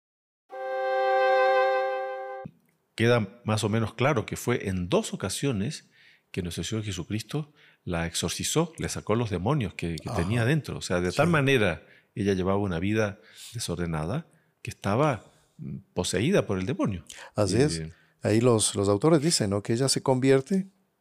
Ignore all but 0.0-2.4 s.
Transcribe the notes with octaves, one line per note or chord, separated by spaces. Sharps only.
G4 C5